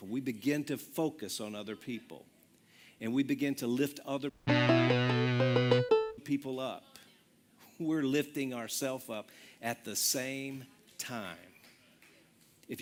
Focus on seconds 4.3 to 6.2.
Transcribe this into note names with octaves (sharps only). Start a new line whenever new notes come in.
B2 D4
E4
B4
A4
C5
B4
B4
A4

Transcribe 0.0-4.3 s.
and we begin to focus on other people, and we begin to lift other